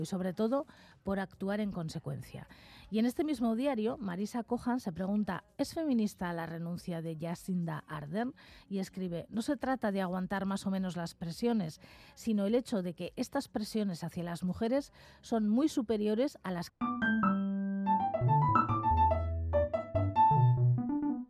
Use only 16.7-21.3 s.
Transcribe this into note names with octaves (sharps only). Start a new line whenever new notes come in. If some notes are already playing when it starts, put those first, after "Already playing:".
B3 D6
A3 G6
G3 E6
A5
G5
E5
B2
D3 A5
B5
A2
E6
A2 D6
A5
E2
A5
E5
D5
E5
G2 E5
A5
D3
B2
B2
B3
D4
D4
B3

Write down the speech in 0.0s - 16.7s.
y sobre todo por actuar en consecuencia. Y en este mismo diario, Marisa Cojan se pregunta, ¿es feminista la renuncia de Jacinda Ardern? Y escribe, no se trata de aguantar más o menos las presiones, sino el hecho de que estas presiones hacia las mujeres son muy superiores a las